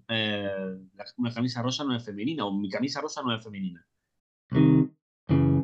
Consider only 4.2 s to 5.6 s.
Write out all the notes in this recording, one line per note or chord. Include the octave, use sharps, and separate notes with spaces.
C2 C3 D#3
F#2 C#3 E3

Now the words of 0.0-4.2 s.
Eh, una camisa rosa no es femenina, o mi camisa rosa no es femenina.